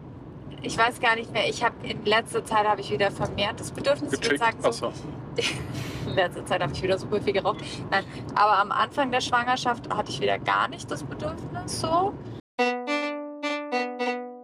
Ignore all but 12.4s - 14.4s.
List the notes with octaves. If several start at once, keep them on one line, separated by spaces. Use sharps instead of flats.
B3
D4
D4
B3
B3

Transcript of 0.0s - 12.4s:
ich weiß gar nicht mehr. Ich habe in letzter Zeit habe ich wieder vermehrt das Bedürfnis. Ich würde sagen, so, Achso. in letzter Zeit habe ich wieder super viel geraucht. Nein, aber am Anfang der Schwangerschaft hatte ich wieder gar nicht das Bedürfnis so.